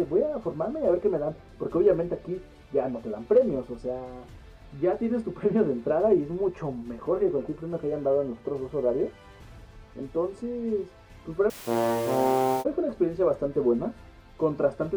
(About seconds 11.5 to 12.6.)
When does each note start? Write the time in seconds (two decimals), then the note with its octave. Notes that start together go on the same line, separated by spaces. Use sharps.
11.67 A#2
12.07 C3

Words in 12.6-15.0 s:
mí fue una experiencia bastante buena, contrastante